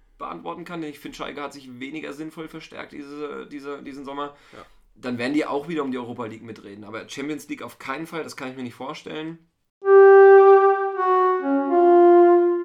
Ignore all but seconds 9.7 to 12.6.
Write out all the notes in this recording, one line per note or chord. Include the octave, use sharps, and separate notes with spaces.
G4
F#4
C#4
F4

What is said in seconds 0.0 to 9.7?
beantworten kann, denn ich finde, Schalke hat sich weniger sinnvoll verstärkt diese, diese, diesen Sommer, Ja. dann werden die auch wieder um die Europa League mitreden. Aber Champions League auf keinen Fall, das kann ich mir nicht vorstellen.